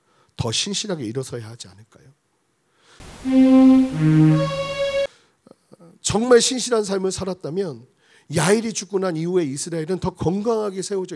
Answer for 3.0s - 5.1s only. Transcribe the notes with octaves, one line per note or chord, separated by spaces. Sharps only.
C4
D#3
C#5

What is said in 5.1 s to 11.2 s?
정말 신실한 삶을 살았다면 야일이 죽고 난 이후에 이스라엘은 더 건강하게 세워져